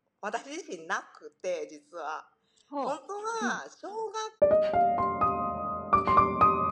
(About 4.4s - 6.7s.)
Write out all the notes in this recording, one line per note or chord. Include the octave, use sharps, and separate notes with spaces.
D5
D#5
F5
C6
D#6
D6
C6
D6
D#6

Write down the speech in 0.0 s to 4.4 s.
私自身なくて、実は。ほ本当は、小学